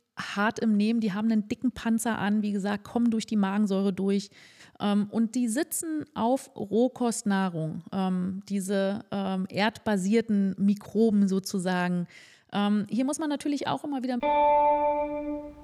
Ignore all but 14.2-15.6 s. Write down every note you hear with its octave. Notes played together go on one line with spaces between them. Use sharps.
D4